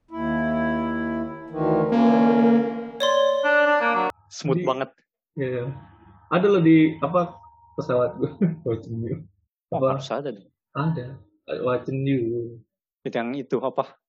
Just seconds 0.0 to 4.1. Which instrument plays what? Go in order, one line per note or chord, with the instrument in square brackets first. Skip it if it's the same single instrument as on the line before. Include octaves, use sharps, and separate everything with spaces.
[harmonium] D#2 E4
D2 D#3 E3
[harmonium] D3 E3 C#4 [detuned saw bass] A#3
[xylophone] C#5 D5 C6
[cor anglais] D4
D4
A#3
F#3